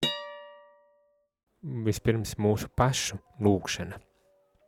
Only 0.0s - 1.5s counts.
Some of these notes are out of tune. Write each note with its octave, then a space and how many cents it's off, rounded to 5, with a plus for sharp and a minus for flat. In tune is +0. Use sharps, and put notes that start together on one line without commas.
D5 -15 A#5 +30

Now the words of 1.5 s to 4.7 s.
vispirms mūsu pašu lūkšana.